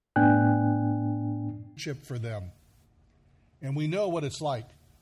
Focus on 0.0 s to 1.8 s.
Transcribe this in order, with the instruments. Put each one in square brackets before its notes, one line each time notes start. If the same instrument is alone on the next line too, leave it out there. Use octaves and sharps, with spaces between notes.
[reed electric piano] A2 B3 D4 G5 G#5 F#6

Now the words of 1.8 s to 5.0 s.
chip for them. And we know what it's like